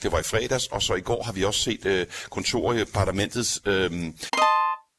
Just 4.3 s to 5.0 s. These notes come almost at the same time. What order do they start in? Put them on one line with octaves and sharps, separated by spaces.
C6 D#5 A5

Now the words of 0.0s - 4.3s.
det var i fredags, og så i går har vi også set øh, kontoret i parlamentets øh,